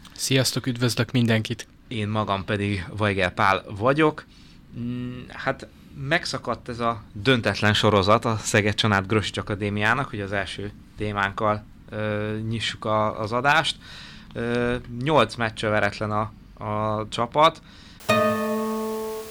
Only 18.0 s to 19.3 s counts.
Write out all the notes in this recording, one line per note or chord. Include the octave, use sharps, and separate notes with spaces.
A3 D#5